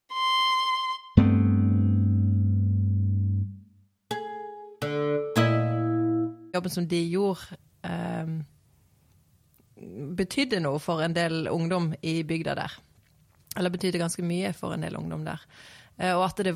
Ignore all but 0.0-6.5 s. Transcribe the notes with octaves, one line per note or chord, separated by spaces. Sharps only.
C6
G2 A3 B3 C4
G#4
D3
A#2 E4 D#5